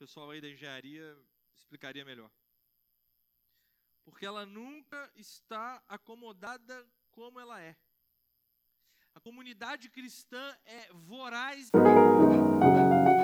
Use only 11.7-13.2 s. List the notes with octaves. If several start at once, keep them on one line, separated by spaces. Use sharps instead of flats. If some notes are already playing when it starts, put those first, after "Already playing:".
G#2 F#3 B3 D#4 A#4
G#4
A#4
F#2 D#3 G#3 B3 D#4
F#1 F#2 C#3 F#3 F#5
F#5
F5
F#3 F#5